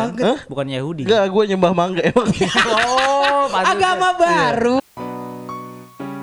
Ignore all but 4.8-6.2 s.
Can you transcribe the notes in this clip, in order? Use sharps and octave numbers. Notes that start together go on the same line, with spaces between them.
B2 F#3 B3 D4 B5
C#6
C#3 G3 C#4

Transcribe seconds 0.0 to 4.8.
banget. Hah? Bukan Yahudi. Enggak, gue nyembah mangga emang. Oh. Agama baru.